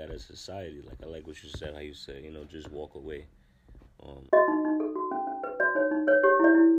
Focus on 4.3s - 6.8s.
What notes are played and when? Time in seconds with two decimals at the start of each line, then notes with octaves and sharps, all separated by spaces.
4.33 F#4 D#5
4.48 D#4
4.65 D#4
4.80 A4
4.96 F#4
5.11 C#4
5.27 C#4
5.44 B4
5.60 F#4 D5
5.75 D#4 C#5
5.91 D#4
6.07 B4 C#5
6.23 G4 C#5
6.40 E4 D5
6.55 E4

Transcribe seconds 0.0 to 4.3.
that as society. Like I like what you said, how you said, you know, just walk away. Um,